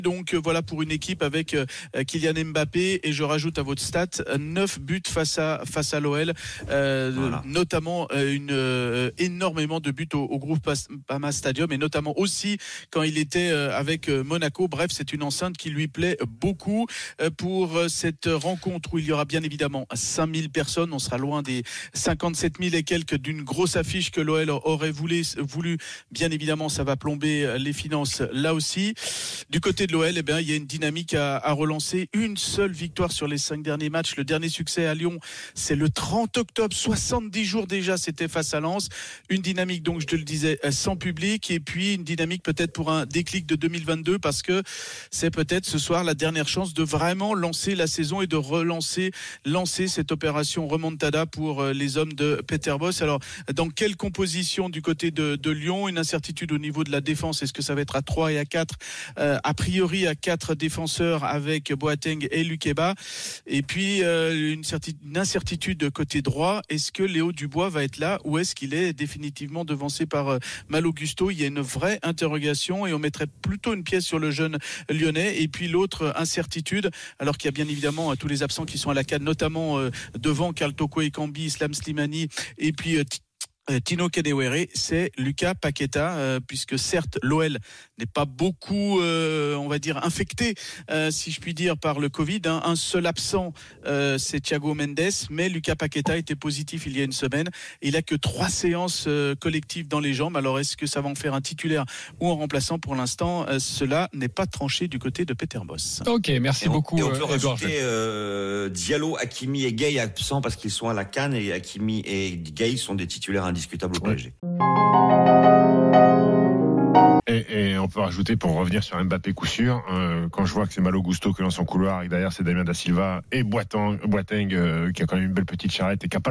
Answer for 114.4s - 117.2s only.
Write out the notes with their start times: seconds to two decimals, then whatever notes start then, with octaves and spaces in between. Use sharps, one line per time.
114.43 F3
114.60 C3 G#5 C6
114.76 G#3 G#5 C6
114.93 C3 F#5 A#5
115.09 F3 D#5 F#5
115.26 C3 D#5 F#5
115.43 G#3 D#5 F#5
115.60 C3
115.77 F3
115.93 C3 D#5 F#5
116.10 G#3
116.28 C3
116.44 F#3
116.61 D#3
116.77 C#4
116.94 D#3 F#5 A#5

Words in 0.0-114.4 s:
Donc euh, voilà pour une équipe avec euh, Kylian Mbappé et je rajoute à votre stat 9 buts face à face à l'OL, euh, Voilà. notamment une euh, énormément de buts au, au groupe Pama Stadium et notamment aussi quand il était avec Monaco. Bref, c'est une enceinte qui lui plaît beaucoup pour cette rencontre où il y aura bien évidemment 5000 personnes. On sera loin des 57 000 et quelques d'une grosse affiche que l'OL aurait voulu, voulu bien évidemment ça va plomber les finances là aussi. Du côté de l'OL, eh bien, il y a une dynamique à, à, relancer. Une seule victoire sur les cinq derniers matchs. Le dernier succès à Lyon, c'est le 30 octobre. 70 jours déjà, c'était face à Lens. Une dynamique, donc, je te le disais, sans public. Et puis, une dynamique peut-être pour un déclic de 2022 parce que c'est peut-être ce soir la dernière chance de vraiment lancer la saison et de relancer, lancer cette opération remontada pour euh, les hommes de Peter Boss. Alors, dans quelle composition du côté de, de Lyon? Une incertitude au niveau de la défense. Est-ce que ça va être à 3 et à 4 euh, A priori, à 4 défenseurs avec Boateng et Lukeba. Et puis, euh, une, une incertitude côté droit. Est-ce que Léo Dubois va être là ou est-ce qu'il est définitivement devancé par euh, Mal Augusto? Il y a une vraie interrogation et on mettrait plutôt une pièce sur le jeune lyonnais. Et puis l'autre incertitude, alors qu'il y a bien évidemment euh, tous les absents qui sont à la canne, notamment euh, devant Karl Toko et Kambi, Islam Slimani et puis euh, Tino Kadewere, c'est Lucas Paqueta, euh, puisque certes l'OL n'est pas beaucoup, euh, on va dire, infecté, si je puis dire, par le Covid. Hein. Un seul absent, c'est Thiago Mendes, mais Lucas Paqueta était positif il y a une semaine. il a que trois séances collectives dans les jambes. Alors est-ce que ça va en faire un titulaire ou un remplaçant Pour l'instant, cela n'est pas tranché du côté de Peter Boss. Ok, merci et on, beaucoup. Et on peut rajouter Diallo, Hakimi et Gay absents parce qu'ils sont à la canne et Hakimi et Gay sont des titulaires indiscutable au PSG.